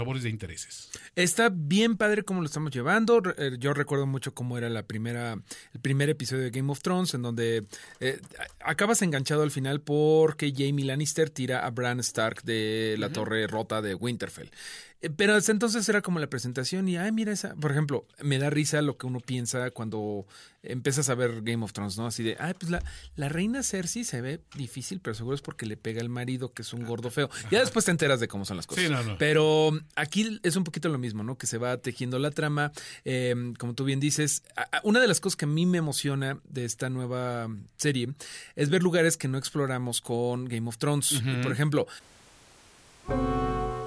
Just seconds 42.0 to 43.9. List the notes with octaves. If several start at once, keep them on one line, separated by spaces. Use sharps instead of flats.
F#1 B2 B3 C4 F#4 A4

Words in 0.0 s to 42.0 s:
sabores de intereses. Está bien padre cómo lo estamos llevando. Eh, Yo recuerdo mucho cómo era la primera, el primer episodio de Game of Thrones, en donde eh, acabas enganchado al final porque Jamie Lannister tira a Bran Stark de la torre rota de Winterfell. Eh, Pero hasta entonces era como la presentación y, ay, mira esa. Por ejemplo, me da risa lo que uno piensa cuando empiezas a ver Game of Thrones, ¿no? Así de, ay, pues la, la reina Cersei se ve difícil, pero seguro es porque le pega al marido, que es un gordo feo. Ya después te enteras de cómo son las cosas. Sí, no, no. Pero aquí es un poquito lo mismo, ¿no? Que se va tejiendo la trama. Eh, como tú bien dices, una de las cosas que a mí me emociona de esta nueva serie es ver lugares que no exploramos con Game of Thrones. Por ejemplo,